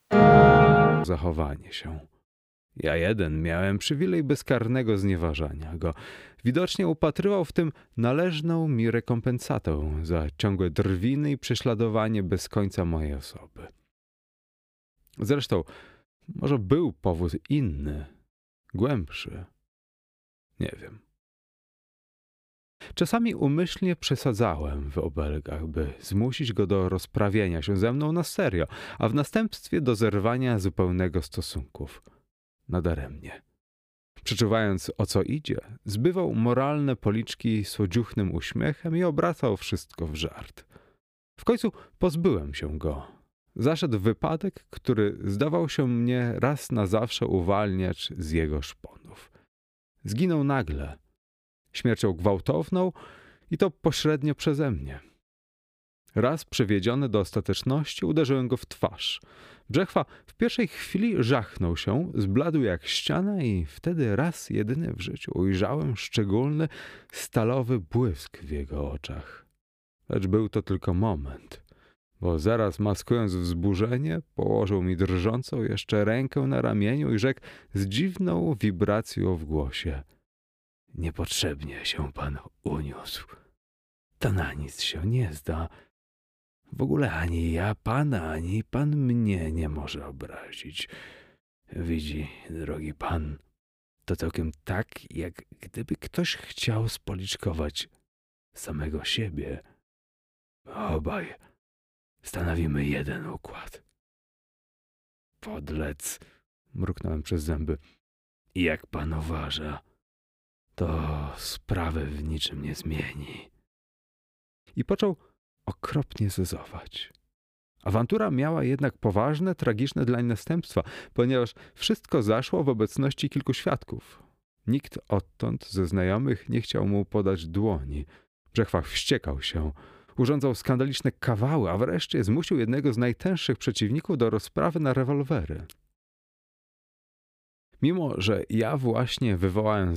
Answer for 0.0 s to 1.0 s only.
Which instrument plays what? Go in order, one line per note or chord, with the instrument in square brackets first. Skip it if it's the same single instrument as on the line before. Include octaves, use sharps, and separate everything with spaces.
[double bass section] D2 C3 D#3 [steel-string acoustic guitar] G#3 [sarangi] A#3